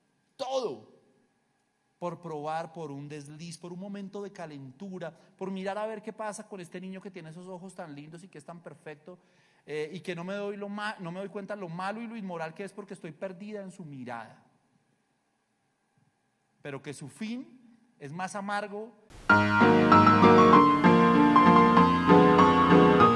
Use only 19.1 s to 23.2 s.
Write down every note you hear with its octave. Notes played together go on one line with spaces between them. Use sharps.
G#2 F6
D#3 F#3 A#3
G#2 E6
E6
D#3 F#3 A#3 D6
C#6
D3 C6
F3 A#3
D3
C6
F3 A#3
C6
F2 C6
D3 F3 G#3 B3
F2 C#6
D3 F3 G#3 B3
A#2 D#6